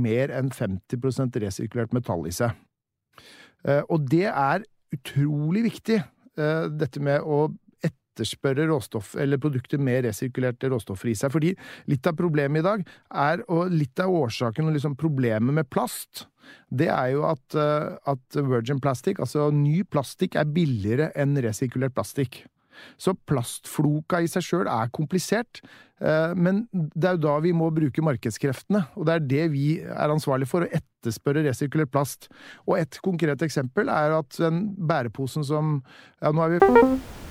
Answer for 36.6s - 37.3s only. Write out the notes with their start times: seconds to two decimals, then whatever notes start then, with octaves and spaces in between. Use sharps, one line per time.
36.62 G4
36.69 B3
36.75 A#4
36.82 C4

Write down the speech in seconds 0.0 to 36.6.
mer enn 50% resirkulert metall i seg. og det er utrolig viktig, dette med å etterspørre råstoff, eller produkter med resirkulerte råstoffer i seg. Fordi litt av problemet i dag er, og litt av årsaken og liksom problemet med plast, det er jo at, eh, at virgin plastic, altså ny plastikk, er billigere enn resirkulert plastikk. Så plastfloka i seg sjøl er komplisert, eh, men det er jo da vi må bruke markedskreftene, og det er det vi er ansvarlig for, å etterspørre resirkulert plast. Og et konkret eksempel er at den bæreposen som ja, Nå er vi